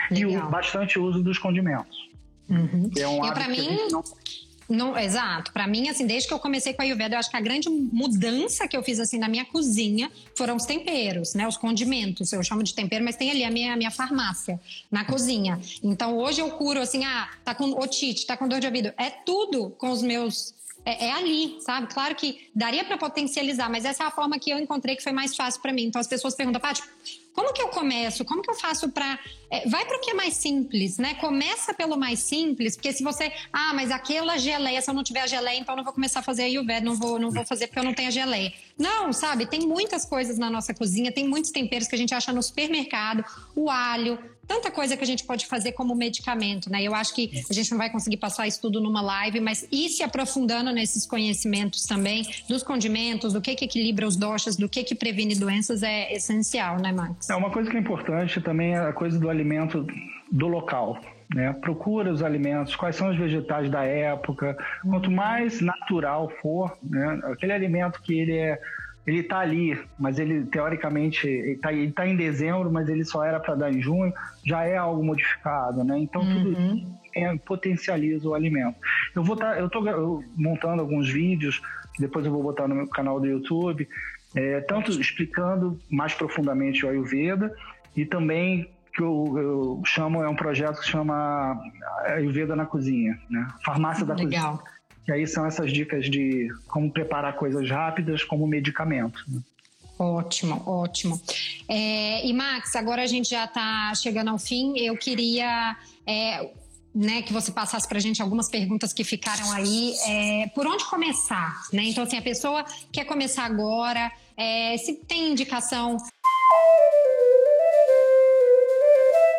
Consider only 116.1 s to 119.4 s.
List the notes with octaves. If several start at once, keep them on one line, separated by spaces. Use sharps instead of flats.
C6
E5
D5
D5
C5
B4
C5
D5
E5
D5
C5
B4
C5
C5
D5
C5
E5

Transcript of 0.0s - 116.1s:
E o, bastante uso dos condimentos. Uhum. É um e para mim, não... Não, exato. Para mim, assim, desde que eu comecei com a Ayurveda, eu acho que a grande mudança que eu fiz assim na minha cozinha foram os temperos, né? Os condimentos. Eu chamo de tempero, mas tem ali a minha, a minha farmácia na cozinha. Então hoje eu curo assim, ah, tá com otite, tá com dor de ouvido. É tudo com os meus é, é, ali, sabe? Claro que daria para potencializar, mas essa é a forma que eu encontrei que foi mais fácil para mim. Então as pessoas perguntam, Paty, como que eu começo? Como que eu faço para. É, vai para o que é mais simples, né? Começa pelo mais simples, porque se você. Ah, mas aquela geleia, se eu não tiver a geleia, então não vou começar a fazer Ayurveda, não vou, não vou fazer porque eu não tenho a geleia. Não, sabe? Tem muitas coisas na nossa cozinha, tem muitos temperos que a gente acha no supermercado, o alho, tanta coisa que a gente pode fazer como medicamento, né? Eu acho que a gente não vai conseguir passar isso tudo numa live, mas ir se aprofundando nesses conhecimentos também, dos condimentos, do que que equilibra os doshas, do que que previne doenças é essencial, né, Max? É uma coisa que é importante também é a coisa do alimento do local. Né? Procura os alimentos, quais são os vegetais da época. Quanto mais natural for, né? aquele alimento que ele é ele está ali, mas ele teoricamente está tá em dezembro, mas ele só era para dar em junho, já é algo modificado, né? Então uhum. tudo isso é, potencializa o alimento. Eu vou tá, eu estou montando alguns vídeos, que depois eu vou botar no meu canal do YouTube, é, tanto explicando mais profundamente o Ayurveda e também que eu, eu, chamo é um projeto que se chama Ayurveda na cozinha, né? Farmácia da Legal. cozinha. E aí são essas dicas de como preparar coisas rápidas como medicamento. Né? Ótimo, ótimo. É, e Max, agora a gente já está chegando ao fim. Eu queria é, né, que você passasse para a gente algumas perguntas que ficaram aí. É, por onde começar? Né? Então, assim, a pessoa quer começar agora, é, se tem indicação.